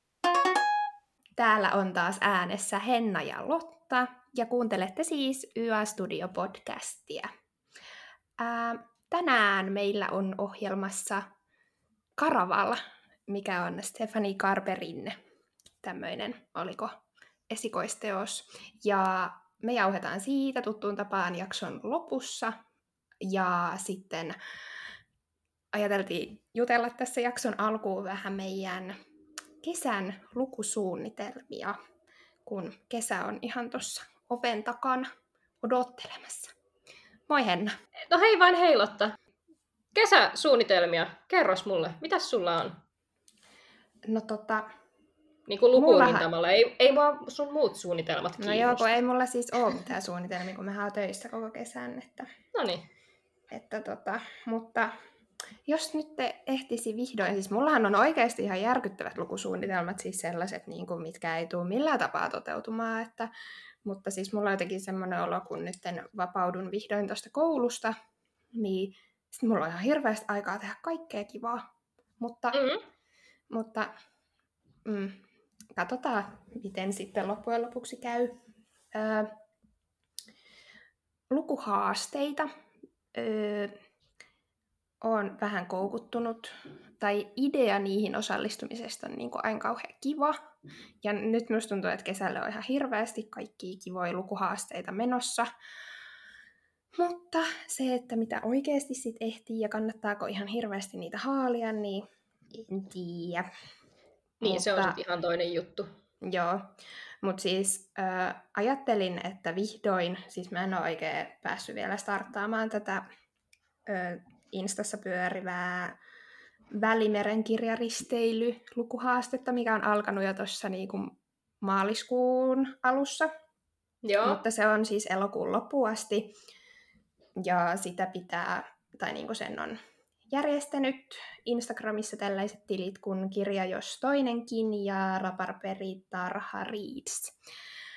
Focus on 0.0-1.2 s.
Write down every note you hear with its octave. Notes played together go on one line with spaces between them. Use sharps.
F4
C#5
F#4
G#5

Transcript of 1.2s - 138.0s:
täällä on taas äänessä Henna ja Lotta, ja kuuntelette siis YA Studio podcastia. Ää, tänään meillä on ohjelmassa Karaval, mikä on Stefani Karperin tämmöinen, oliko esikoisteos. Ja me jauhetaan siitä tuttuun tapaan jakson lopussa. Ja sitten ajateltiin jutella tässä jakson alkuun vähän meidän kesän lukusuunnitelmia, kun kesä on ihan tuossa oven takana odottelemassa. Moi Henna. No hei vain heilotta. Kesäsuunnitelmia. Kerros mulle, mitä sulla on? No tota... Niin kuin lukurintamalla. Ei, ei mua sun muut suunnitelmat kiinnosta. No joo, kun ei mulla siis ole mitään suunnitelmia, kun mä oon töissä koko kesän. Että... No niin. Että tota, mutta jos nyt te ehtisi vihdoin, siis mullahan on oikeasti ihan järkyttävät lukusuunnitelmat, siis sellaiset, niin kuin, mitkä ei tule millään tapaa toteutumaan, että, mutta siis mulla on jotenkin semmoinen olo, kun nyt vapaudun vihdoin tuosta koulusta, niin sitten mulla on ihan hirveästi aikaa tehdä kaikkea kivaa. Mutta, mm-hmm. mutta mm, katsotaan, miten sitten loppujen lopuksi käy. Öö, lukuhaasteita. Öö, olen vähän koukuttunut, tai idea niihin osallistumisesta on niin kuin aina kauhean kiva. Ja nyt minusta tuntuu, että kesällä on ihan hirveästi kaikki kivoja lukuhaasteita menossa. Mutta se, että mitä oikeasti sitten ehtii ja kannattaako ihan hirveästi niitä haalia, niin en tiedä. Niin, Mutta, se on sitten ihan toinen juttu. Joo, mutta siis äh, ajattelin, että vihdoin, siis mä en ole oikein päässyt vielä starttaamaan tätä äh, Instassa pyörivää Välimeren kirjaristeily lukuhaastetta, mikä on alkanut jo tuossa niinku maaliskuun alussa. Joo. Mutta se on siis elokuun loppuun asti. Ja sitä pitää, tai niinku sen on järjestänyt Instagramissa tällaiset tilit kuin Kirja jos toinenkin ja Raparperi Tarha Reads.